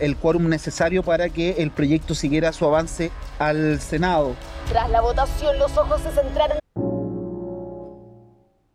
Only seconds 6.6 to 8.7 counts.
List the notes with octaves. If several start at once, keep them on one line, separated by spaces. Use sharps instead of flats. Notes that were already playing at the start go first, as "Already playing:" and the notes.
A#1 G#2 F#3 C#4 F4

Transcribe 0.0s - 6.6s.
el quórum necesario para que el proyecto siguiera su avance al Senado. Tras la votación, los ojos se centraron